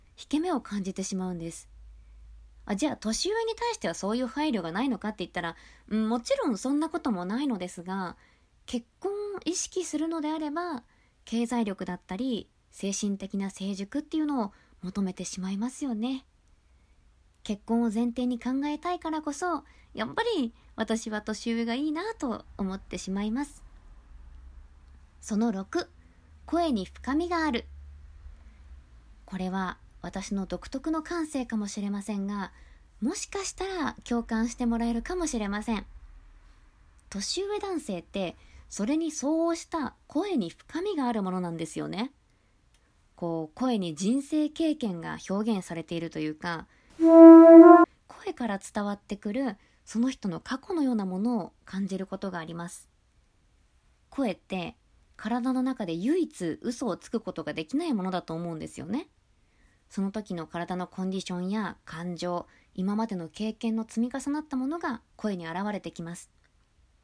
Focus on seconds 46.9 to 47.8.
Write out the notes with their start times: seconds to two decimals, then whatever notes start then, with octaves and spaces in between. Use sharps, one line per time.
47.00 E4
47.62 F4